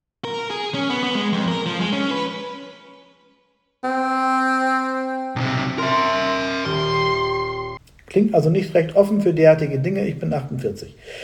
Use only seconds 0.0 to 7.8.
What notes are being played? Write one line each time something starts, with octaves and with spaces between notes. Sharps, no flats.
A#4
G#4
C#4
B3
B3
G#3
F2
A#4
F3
G#3
C#4
B4
C4
B1 C3
A#4 E5 C6
D#1 G4 C6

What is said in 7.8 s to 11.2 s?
Klingt also nicht recht offen für derartige Dinge. Ich bin 48.